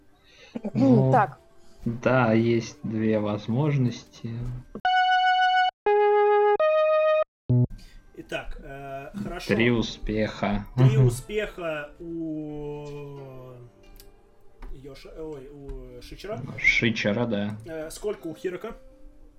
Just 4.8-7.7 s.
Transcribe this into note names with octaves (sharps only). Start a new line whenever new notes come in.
F#5
G#4
D#5
B2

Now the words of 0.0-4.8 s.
Ну, так, Да, есть две возможности.